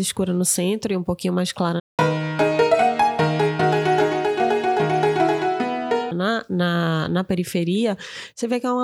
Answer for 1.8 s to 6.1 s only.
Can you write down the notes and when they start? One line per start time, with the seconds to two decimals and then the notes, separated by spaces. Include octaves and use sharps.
1.99 D#3 B4
2.39 D#4 G#4
2.59 A#4
2.71 E5
2.79 A#3 F#5
2.99 G#5
3.19 D#3 A#4
3.39 G#4
3.59 D#3 F#4
3.72 G#4
3.85 F#4
3.98 D#4 G#4
4.12 F#4
4.25 G#4
4.37 A#3 F#4
4.50 G#4
4.64 F#4
4.77 D#3 G#4
4.90 F#4
5.03 G#4
5.16 E4 F#4
5.29 G#4
5.42 F#4
5.60 B3
5.91 A#4